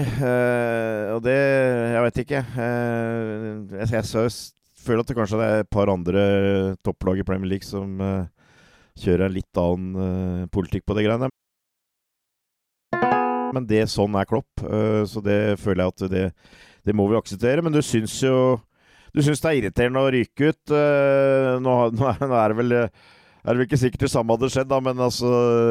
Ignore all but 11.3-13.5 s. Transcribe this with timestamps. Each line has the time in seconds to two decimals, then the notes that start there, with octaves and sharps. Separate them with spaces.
12.93 F4
13.02 B3
13.11 G#4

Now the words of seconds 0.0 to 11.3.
Eh, og det Jeg vet ikke. Eh, jeg, jeg, føler at det kanskje er et par andre topplag i Premier League som uh, kjører en litt annen uh, politikk på det greiene.